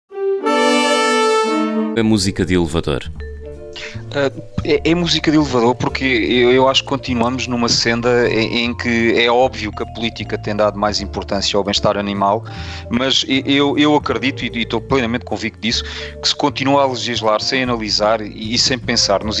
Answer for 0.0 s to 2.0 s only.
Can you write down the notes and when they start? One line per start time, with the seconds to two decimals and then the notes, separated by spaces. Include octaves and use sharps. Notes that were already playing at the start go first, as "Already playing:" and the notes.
0.12 G4
0.43 B3 D4 A4 D5
1.45 A3 D#4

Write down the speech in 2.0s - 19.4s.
é música de elevador? Uh, é, é, música de elevador porque eu, eu, acho que continuamos numa senda em, em, que é óbvio que a política tem dado mais importância ao bem-estar animal, mas eu, eu acredito e, e estou plenamente convicto disso que se continua a legislar sem analisar e, e sem pensar nos